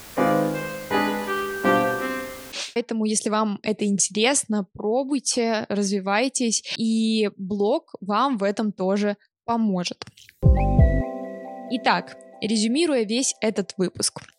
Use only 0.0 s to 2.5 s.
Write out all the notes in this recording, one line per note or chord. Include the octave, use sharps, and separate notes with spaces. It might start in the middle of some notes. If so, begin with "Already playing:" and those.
D#3 G#3 C4 F4 B4 D5
C5
G#3 D4 G#4 B4
G4
B2 G3 D4 F4 G4 C5
C4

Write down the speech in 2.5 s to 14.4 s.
Поэтому, если вам это интересно, пробуйте, развивайтесь и блог вам в этом тоже поможет. Итак, Резюмируя весь этот выпуск,